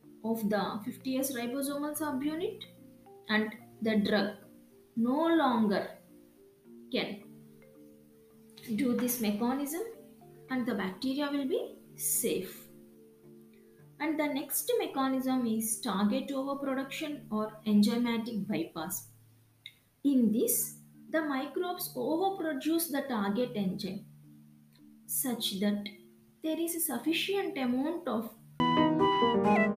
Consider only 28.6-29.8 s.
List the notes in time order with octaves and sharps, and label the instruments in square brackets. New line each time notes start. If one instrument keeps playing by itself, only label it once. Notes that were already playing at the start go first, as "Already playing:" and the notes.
Already playing: [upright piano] E3 B3 [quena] B5
[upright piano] D#4
[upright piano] G4 [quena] B5
[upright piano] A#3
G3
[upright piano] G#3 [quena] G#5
[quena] E5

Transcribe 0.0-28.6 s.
of the 50S ribosomal subunit and the drug no longer can do this mechanism and the bacteria will be safe. And the next mechanism is target overproduction or enzymatic bypass. In this, the microbes overproduce the target enzyme such that there is a sufficient amount of